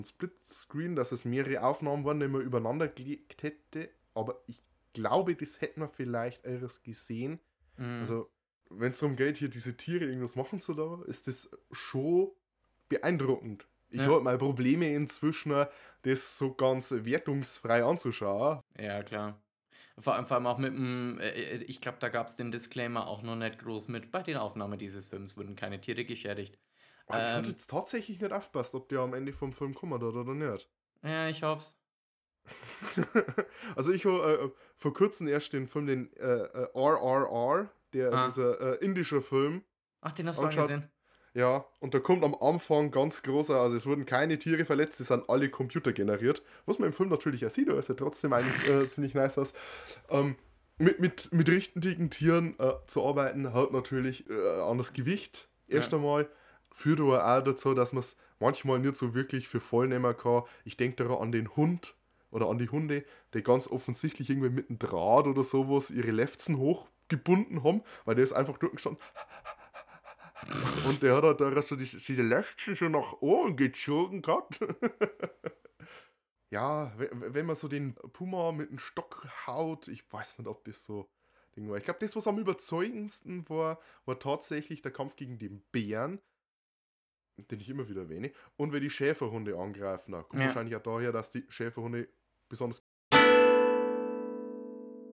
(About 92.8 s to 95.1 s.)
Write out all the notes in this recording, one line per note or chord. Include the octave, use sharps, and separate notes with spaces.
A3 B3 D4 E4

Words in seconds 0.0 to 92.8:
Splitscreen, dass es mehrere Aufnahmen waren, die man übereinander gelegt hätte. Aber ich glaube, das hätten wir vielleicht eures gesehen. Mhm. Also, wenn es darum geht, hier diese Tiere irgendwas machen zu lassen, ist das schon beeindruckend. Ich Ja. habe mal Probleme inzwischen, das so ganz wertungsfrei anzuschauen. Ja, klar. Vor allem, vor allem auch mit dem, äh, ich glaube, da gab es den Disclaimer auch noch nicht groß mit. Bei den Aufnahmen dieses Films wurden keine Tiere geschädigt. Aber ich Ähm. hatte jetzt tatsächlich nicht aufgepasst, ob der am Ende vom Film kommen hat oder nicht. Ja, ich hoff's. also ich habe äh, vor kurzem erst den Film, den äh, äh, RRR, der, Ah. dieser äh, indische Film, Ach, den hast du Angeschaut. angesehen? Ja, und da kommt am Anfang ganz großer, also es wurden keine Tiere verletzt, die sind alle computergeneriert. Was man im Film natürlich auch sieht, aber es sieht trotzdem eigentlich äh, ziemlich nice aus. Ähm, mit, mit, mit richtigen Tieren äh, zu arbeiten, hat natürlich äh, an das Gewicht erst Ja. einmal. Führt aber auch dazu, dass man es manchmal nicht so wirklich für voll nehmen kann. Ich denke da an den Hund oder an die Hunde, die ganz offensichtlich irgendwie mit einem Draht oder sowas ihre Lefzen hochgebunden haben, weil der ist einfach durchgestanden. Und der hat halt da so die, die Lefzen schon nach oben gezogen gehabt. ja, we- wenn man so den Puma mit dem Stock haut, ich weiß nicht, ob das so Ding war. Ich glaube, das, was am überzeugendsten war, war tatsächlich der Kampf gegen den Bären, den ich immer wieder erwähne, und wenn die Schäferhunde angreifen. Kommt Ja. wahrscheinlich auch daher, dass die Schäferhunde besonders